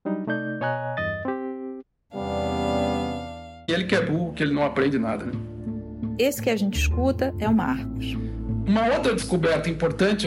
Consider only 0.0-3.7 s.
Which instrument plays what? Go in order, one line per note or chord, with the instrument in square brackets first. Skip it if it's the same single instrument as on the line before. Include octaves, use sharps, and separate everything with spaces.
[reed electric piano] F#3 G3 D4 D#4
C3 A3 D#4 D5 G6
B2 C#5 D#5 G#5 A#5 F#6
E2 G2 D#5 A6
C4 G4
[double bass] E2 D4 [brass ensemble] C3 B3 C#4 [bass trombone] G3 [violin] F5